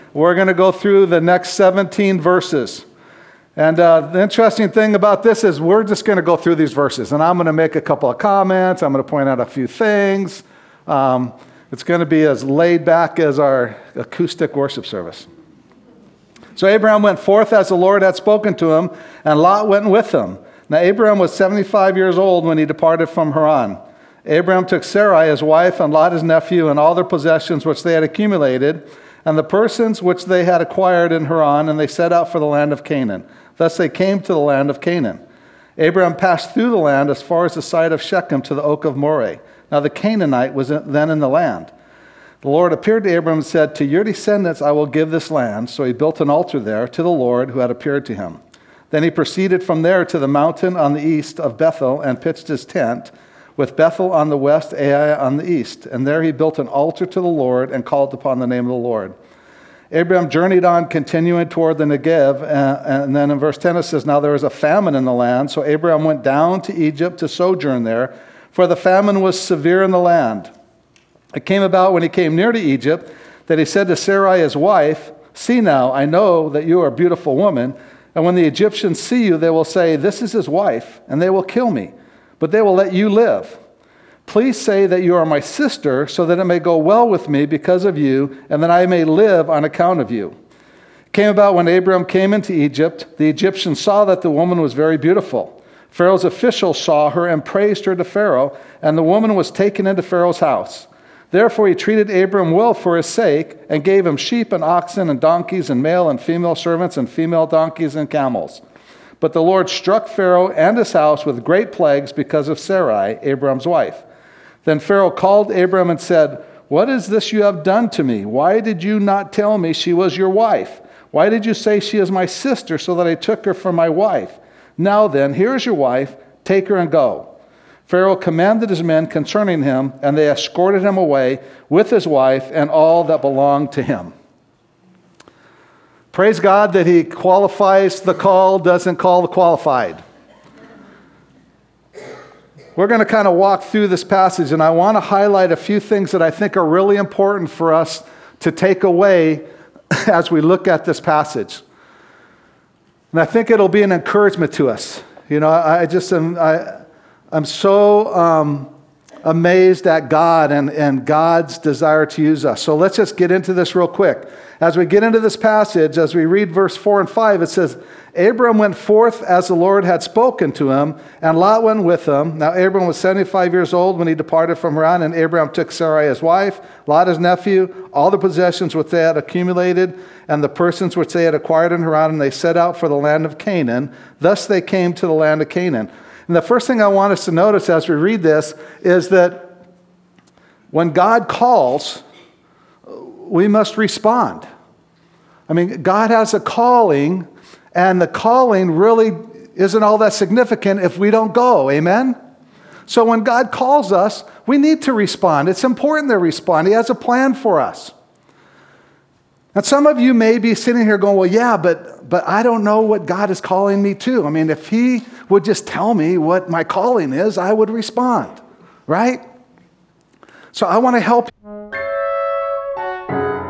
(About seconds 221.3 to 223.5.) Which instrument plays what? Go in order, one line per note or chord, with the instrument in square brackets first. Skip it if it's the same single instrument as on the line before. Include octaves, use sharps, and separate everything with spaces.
[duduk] G#3
[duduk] C#5 [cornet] E5 [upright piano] G6 A6 C7
[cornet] F#4 [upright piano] A5
[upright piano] F1 F#2 B6 [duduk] G#4 [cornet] F#5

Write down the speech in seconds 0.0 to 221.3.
We're going to go through the next 17 verses. And uh, the interesting thing about this is we're just going to go through these verses, and I'm going to make a couple of comments. I'm going to point out a few things. Um, it's going to be as laid back as our acoustic worship service. So Abraham went forth as the Lord had spoken to him, and Lot went with him. Now Abraham was 75 years old when he departed from Haran. Abraham took Sarai his wife and Lot his nephew and all their possessions which they had accumulated and the persons which they had acquired in Haran, and they set out for the land of Canaan. Thus they came to the land of Canaan. Abraham passed through the land as far as the site of Shechem to the oak of Moreh. Now the Canaanite was then in the land. The Lord appeared to Abraham and said, To your descendants I will give this land. So he built an altar there to the Lord who had appeared to him. Then he proceeded from there to the mountain on the east of Bethel and pitched his tent with Bethel on the west, Ai on the east. And there he built an altar to the Lord and called upon the name of the Lord. Abraham journeyed on, continuing toward the Negev. Uh, and then in verse 10 it says, Now there was a famine in the land. So Abraham went down to Egypt to sojourn there, for the famine was severe in the land. It came about when he came near to Egypt that he said to Sarai, his wife, See now, I know that you are a beautiful woman. And when the Egyptians see you, they will say, This is his wife, and they will kill me but they will let you live. Please say that you are my sister, so that it may go well with me because of you, and that I may live on account of you. It came about when Abram came into Egypt, the Egyptians saw that the woman was very beautiful. Pharaoh's officials saw her and praised her to Pharaoh, and the woman was taken into Pharaoh's house. Therefore, he treated Abram well for his sake, and gave him sheep and oxen and donkeys and male and female servants and female donkeys and camels. But the Lord struck Pharaoh and his house with great plagues because of Sarai, Abram's wife. Then Pharaoh called Abram and said, What is this you have done to me? Why did you not tell me she was your wife? Why did you say she is my sister so that I took her for my wife? Now then, here is your wife, take her and go. Pharaoh commanded his men concerning him, and they escorted him away with his wife and all that belonged to him. Praise God that He qualifies the call, doesn't call the qualified. We're going to kind of walk through this passage, and I want to highlight a few things that I think are really important for us to take away as we look at this passage. And I think it'll be an encouragement to us. You know, I just am, I, I'm so um, amazed at God and, and God's desire to use us. So let's just get into this real quick. As we get into this passage, as we read verse 4 and 5, it says, Abram went forth as the Lord had spoken to him, and Lot went with him. Now, Abram was 75 years old when he departed from Haran, and Abram took Sarai his wife, Lot his nephew, all the possessions which they had accumulated, and the persons which they had acquired in Haran, and they set out for the land of Canaan. Thus they came to the land of Canaan. And the first thing I want us to notice as we read this is that when God calls, we must respond. I mean, God has a calling, and the calling really isn't all that significant if we don't go. Amen? So when God calls us, we need to respond. It's important to respond. He has a plan for us. And some of you may be sitting here going, well, yeah, but, but I don't know what God is calling me to. I mean, if He would just tell me what my calling is, I would respond, right? So I want to help